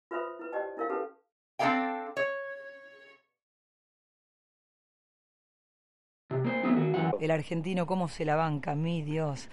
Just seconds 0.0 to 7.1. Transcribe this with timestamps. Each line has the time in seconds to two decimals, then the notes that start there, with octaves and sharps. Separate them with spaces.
0.11 F4 B4 C5 E5 B5 D#6
0.39 E4 B4
0.52 G4 C5 D5 D#5 G5 A5
0.77 D4 E4 A#4 C#5 F5
0.89 C#4 E4 G4 A4 B4 A5
1.59 C4 D4 F4 A4 F5 G5
2.17 C#5
6.31 C3
6.44 A#3 C5
6.63 F#3 A3 B3 C4 D#4
6.76 D#3 F#4
6.94 F#2 E3 F#5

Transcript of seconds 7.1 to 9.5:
el argentino, ¿cómo se la banca? Mi Dios.